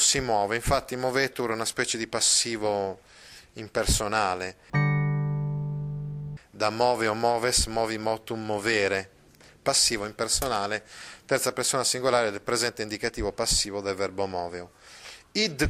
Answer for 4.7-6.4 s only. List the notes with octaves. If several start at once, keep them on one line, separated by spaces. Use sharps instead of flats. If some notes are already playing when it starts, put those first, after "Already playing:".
D3 G3 A#6 C#7